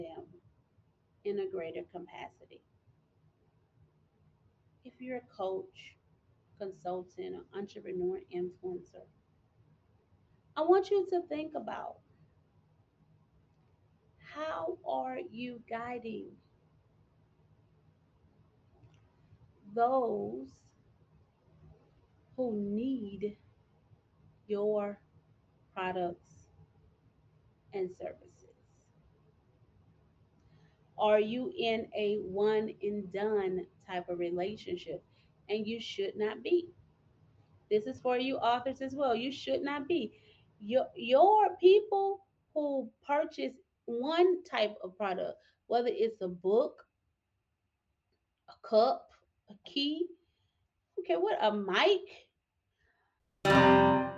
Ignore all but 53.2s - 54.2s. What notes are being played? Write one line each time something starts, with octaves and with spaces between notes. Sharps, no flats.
F2 C3 G3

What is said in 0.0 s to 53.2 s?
them in a greater capacity? If you're a coach, consultant, or entrepreneur, influencer, I want you to think about how are you guiding those who need your products and services? Are you in a one and done type of relationship? And you should not be. This is for you authors as well. You should not be. Your, your people who purchase one type of product, whether it's a book, a cup, a key, okay, what a mic,